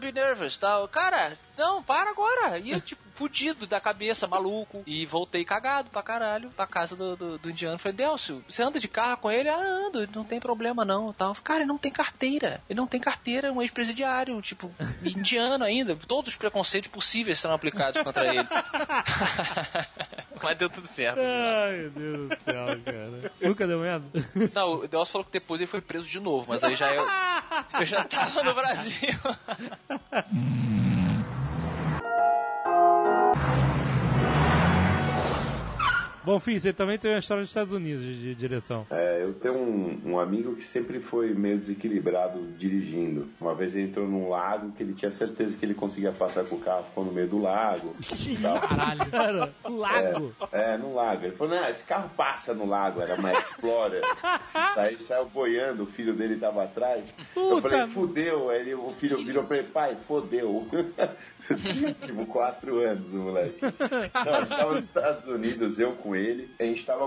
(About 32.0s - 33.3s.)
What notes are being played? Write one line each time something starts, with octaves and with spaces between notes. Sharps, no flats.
A#4 F5
E5 G#5
F3 G#4 C5 G5
G#3 B3 C4 A#4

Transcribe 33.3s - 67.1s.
Bom, Fih, você também tem uma história dos Estados Unidos de, de direção. É, eu tenho um, um amigo que sempre foi meio desequilibrado dirigindo. Uma vez ele entrou num lago que ele tinha certeza que ele conseguia passar com o carro, ficou no meio do lago. Caralho. Cara, um lago. É, no lago. Ele falou, não, esse carro passa no lago, era uma Explorer. Saiu, saiu boiando, o filho dele tava atrás. eu Puta falei, merda. fudeu. Aí ele, o filho virou pra ele, pai, fodeu. Eu tinha tipo quatro anos, o moleque. Não, a gente tava nos Estados Unidos, eu com ele. A gente tava